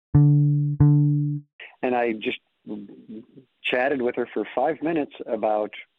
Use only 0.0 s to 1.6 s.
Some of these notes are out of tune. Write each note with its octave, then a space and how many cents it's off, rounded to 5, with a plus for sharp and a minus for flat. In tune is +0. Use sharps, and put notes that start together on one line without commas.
D3 -10
D3 -5